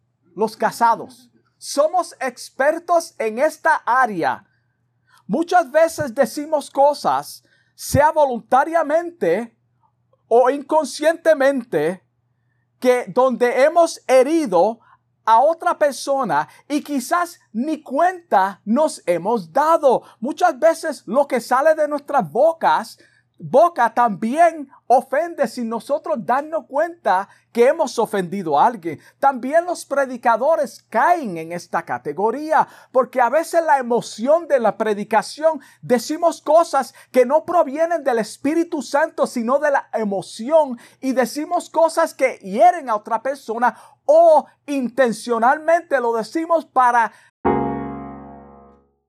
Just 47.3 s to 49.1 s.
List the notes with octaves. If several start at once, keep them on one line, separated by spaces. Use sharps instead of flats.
C#2 A#3 F#4 G#4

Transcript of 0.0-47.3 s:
Los casados. Somos expertos en esta área. Muchas veces decimos cosas, sea voluntariamente o inconscientemente que donde hemos herido a otra persona y quizás ni cuenta nos hemos dado. Muchas veces lo que sale de nuestras bocas boca también ofende sin nosotros darnos cuenta que hemos ofendido a alguien. También los predicadores caen en esta categoría porque a veces la emoción de la predicación decimos cosas que no provienen del Espíritu Santo sino de la emoción y decimos cosas que hieren a otra persona o intencionalmente lo decimos para